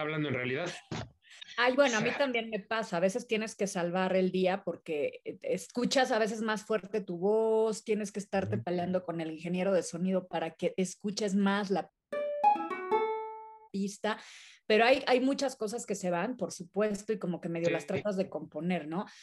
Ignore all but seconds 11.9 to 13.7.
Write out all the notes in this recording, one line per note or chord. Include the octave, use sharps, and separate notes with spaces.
D5
G#5
E4
F#4
A4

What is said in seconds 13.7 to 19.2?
pista. Pero hay, hay muchas cosas que se van, por supuesto, y como que medio Sí. las tratas de componer, ¿no?